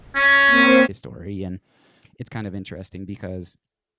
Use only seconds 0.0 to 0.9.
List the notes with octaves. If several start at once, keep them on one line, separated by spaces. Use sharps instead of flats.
C#4
A#3 C4 C5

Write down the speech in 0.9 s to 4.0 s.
a story. And it's kind of interesting because